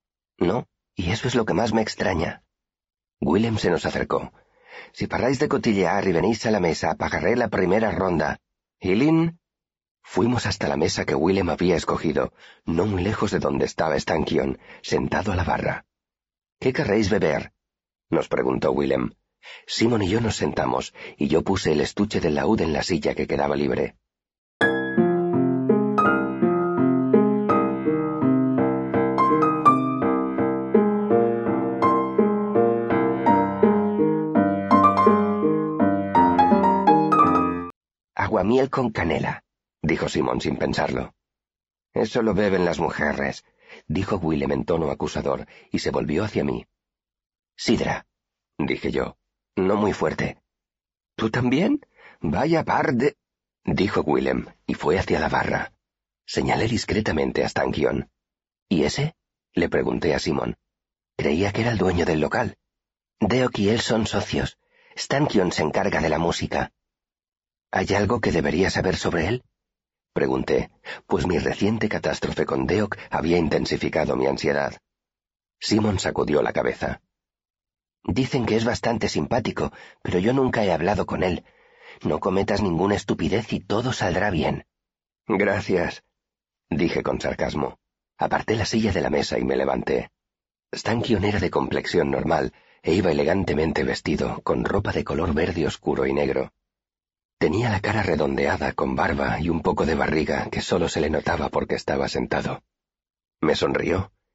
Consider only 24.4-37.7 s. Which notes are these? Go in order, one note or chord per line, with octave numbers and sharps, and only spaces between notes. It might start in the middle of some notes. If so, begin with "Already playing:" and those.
C2 G#6
F3
C3
G#3
D#6
C2 F6
F3
C3
G#3
C2 D#6
D#3
C3
C2
C2
C6
D#3
D#6
C3 D6
C2
C2
G#3
A#2
C2
C2 C6
G#3
A#2
C2
G2 A#5
G#3
D#3
G2
G2 C6
D6
C6
G#3
D#3
G2
F2 A#5
G#5
G3
A#5
D#3 G#5
D#6
D6
F2 D#6
D#6